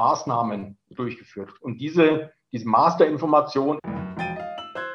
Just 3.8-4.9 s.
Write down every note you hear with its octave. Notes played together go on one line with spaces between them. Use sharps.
F1 C2
F#2
E1 F3 G5 A6 D#7
D#5 F5
E6 F#7
C5 E6 F#6 G#6